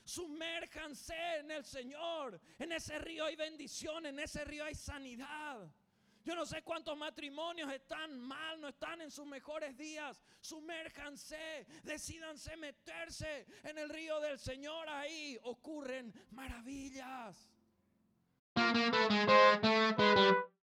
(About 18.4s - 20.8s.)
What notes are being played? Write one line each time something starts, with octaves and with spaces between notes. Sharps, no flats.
A#3 F4
A#3
A3 B4
G#3
G#3 C5
A3
G#3 B4
G3